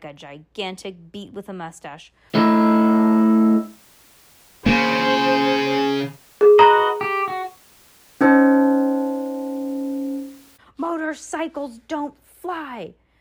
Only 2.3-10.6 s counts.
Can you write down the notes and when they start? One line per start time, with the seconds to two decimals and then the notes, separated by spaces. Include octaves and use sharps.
2.35 A3 D#4 E4
4.66 C#3 A#3 C5
6.41 G#4
6.59 F#4 B4 D#5 A#5
7.01 G4
7.28 F#4
8.21 C#4 D#4 C5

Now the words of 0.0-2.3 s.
a gigantic beet with a mustache.